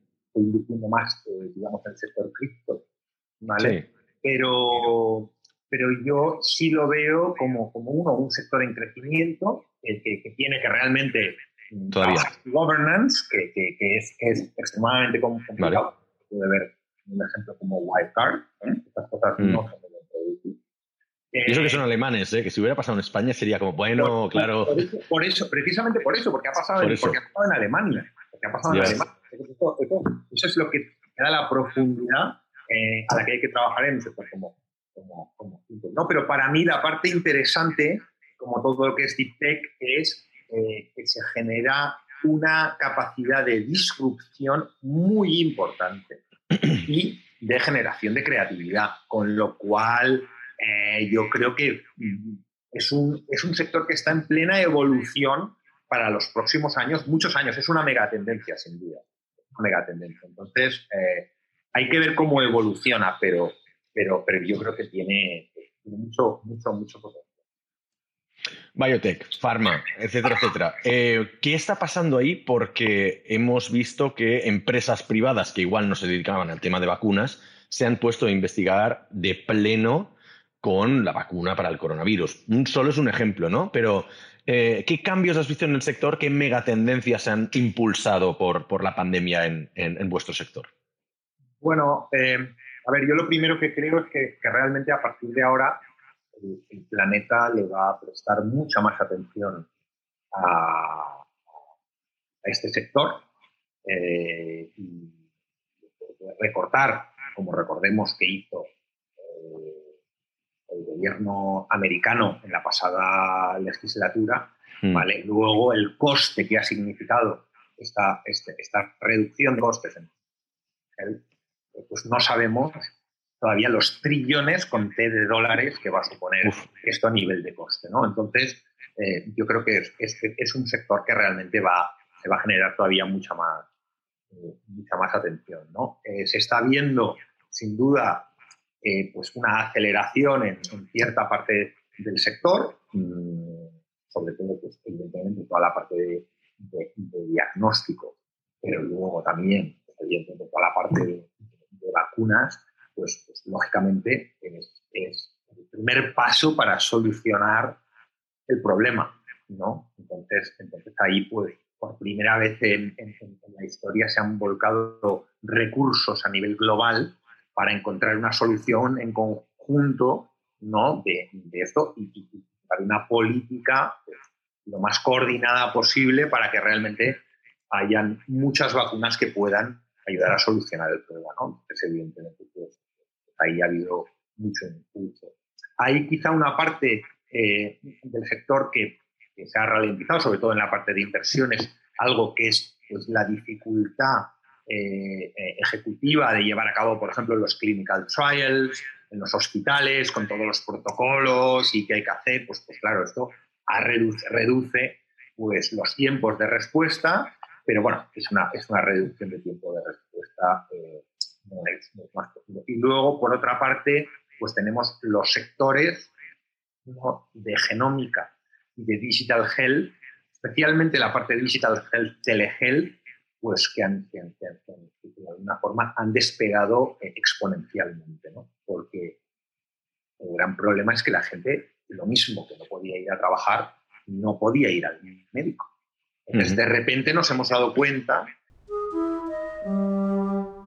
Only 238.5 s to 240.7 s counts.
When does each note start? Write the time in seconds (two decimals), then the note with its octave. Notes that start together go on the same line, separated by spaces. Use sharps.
238.69 G#4
238.92 E4
239.28 D#5
239.64 G3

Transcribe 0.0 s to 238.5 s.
estoy invirtiendo más, eh, digamos, en el sector cripto, ¿vale? Pero pero yo sí lo veo como, como uno, un sector en crecimiento que, que, tiene que realmente Todavía. governance, que, que, es, es extremadamente complicado. Puede ver un ejemplo como Wildcard, ¿eh? estas cosas mm. no son y eso que son alemanes, ¿eh? que si hubiera pasado en España sería como, bueno, claro. Por eso, precisamente por eso, porque ha pasado, en, porque ha pasado en Alemania. Porque ha pasado en Alemania. Eso, eso, es lo que da la profundidad eh, a la que hay que trabajar en un sector como, ¿no? Pero para mí la parte interesante, como todo lo que es Deep Tech, es eh, que se genera una capacidad de disrupción muy importante y de generación de creatividad, con lo cual eh, yo creo que mm, es un, es un sector que está en plena evolución para los próximos años, muchos años, es una mega tendencia, sin duda, una mega tendencia. Entonces, eh, hay que ver cómo evoluciona, pero pero, pero yo creo que tiene, mucho, mucho, mucho potencial. Biotech, pharma, etcétera, etcétera. Eh, ¿Qué está pasando ahí? Porque hemos visto que empresas privadas que igual no se dedicaban al tema de vacunas se han puesto a investigar de pleno con la vacuna para el coronavirus. Solo es un ejemplo, ¿no? Pero, eh, ¿qué cambios has visto en el sector? ¿Qué megatendencias se han impulsado por, la pandemia en, vuestro sector? Bueno, eh, a ver, yo lo primero que creo es que, realmente a partir de ahora el, planeta le va a prestar mucha más atención a, este sector eh, y recortar, como recordemos que hizo el gobierno americano en la pasada legislatura, hmm. ¿vale? Luego el coste que ha significado esta, este, esta reducción de costes, pues no sabemos todavía los trillones con T de dólares que va a suponer esto a nivel de coste, ¿no? Entonces, eh, yo creo que es, es, un sector que realmente va, se va a generar todavía mucha más, eh, mucha más atención, ¿no? Eh, se está viendo, sin duda, pues una aceleración en, cierta parte del sector, mm, sobre todo, pues, evidentemente, toda la parte de, diagnóstico, pero luego también, evidentemente, toda la parte de, vacunas, pues, pues lógicamente es, el primer paso para solucionar el problema, ¿no? Entonces, entonces ahí, pues, por primera vez en, la historia se han volcado recursos a nivel global para encontrar una solución en conjunto ¿no? de, esto y, para una política pues, lo más coordinada posible para que realmente hayan muchas vacunas que puedan ayudar a solucionar el problema. ¿no? Entonces, evidentemente, pues, ahí ha habido mucho impulso. Hay quizá una parte eh, del sector que, se ha ralentizado, sobre todo en la parte de inversiones, algo que es pues, la dificultad eh, eh, ejecutiva de llevar a cabo, por ejemplo, los clinical trials en los hospitales con todos los protocolos y qué hay que hacer, pues, pues claro, esto reduce, reduce pues, los tiempos de respuesta, pero bueno, es una, es una reducción de tiempo de respuesta eh, más Y luego, por otra parte, pues tenemos los sectores de genómica y de digital health, especialmente la parte de digital health, telehealth, pues que, han, de alguna forma han despegado eh, exponencialmente, ¿no? Porque el gran problema es que la gente, lo mismo que no podía ir a trabajar, no podía ir al médico. Entonces, de repente nos hemos dado cuenta